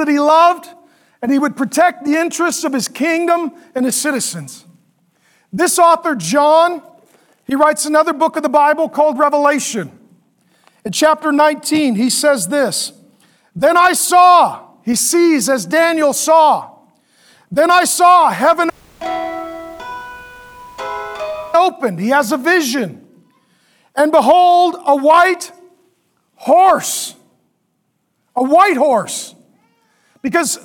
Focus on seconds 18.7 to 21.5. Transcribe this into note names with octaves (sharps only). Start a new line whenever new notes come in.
E4 F#4 E5
B4
G#4 B4 C5 E5
D#5 D6